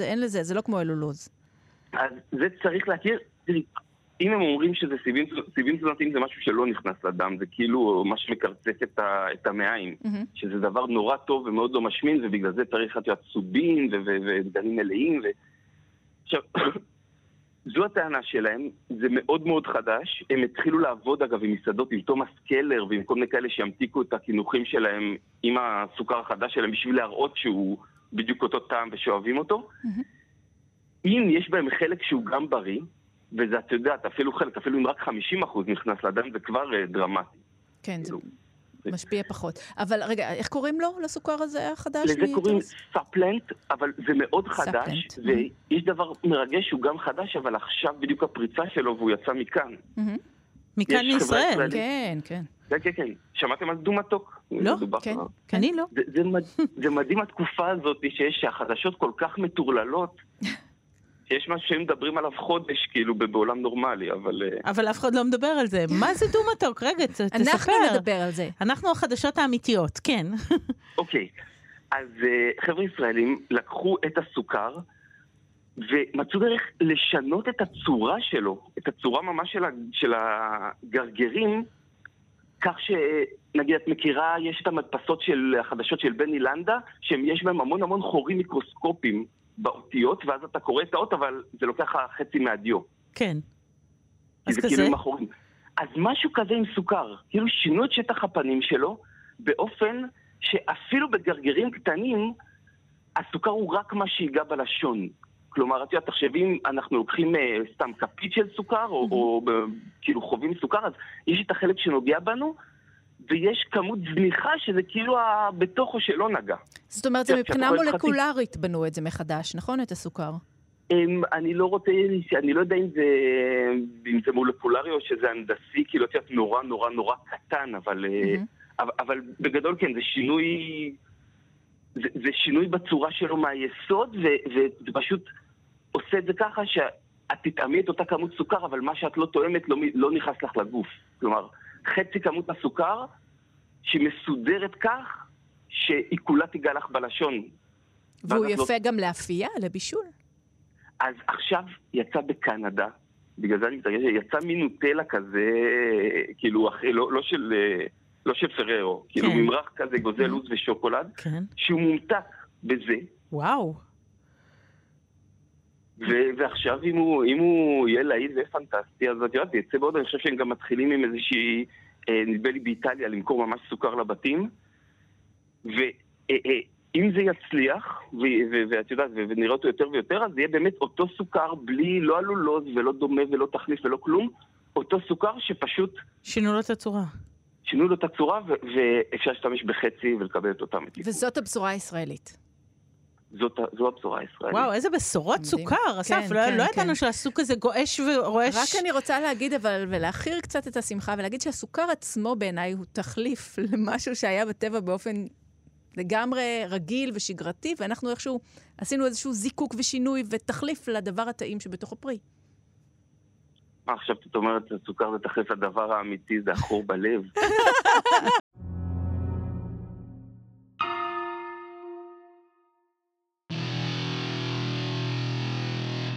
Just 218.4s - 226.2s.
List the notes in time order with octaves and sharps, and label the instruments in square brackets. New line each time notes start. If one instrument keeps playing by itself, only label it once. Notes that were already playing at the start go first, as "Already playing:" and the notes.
[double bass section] F1 A#1 F2 F#3
[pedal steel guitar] F4 F5 A#5 D#6
[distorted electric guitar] B2 E3